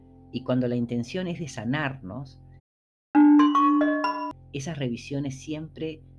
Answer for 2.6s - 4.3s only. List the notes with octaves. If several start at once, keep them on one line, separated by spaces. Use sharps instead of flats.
D4
C6
C#6
D#5
B5